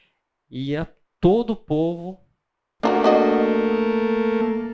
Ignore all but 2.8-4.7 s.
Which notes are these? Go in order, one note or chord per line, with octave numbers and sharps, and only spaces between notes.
A3 A#3 D4 F4 F#4
D4 F#4 D#5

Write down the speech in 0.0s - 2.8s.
E a todo o povo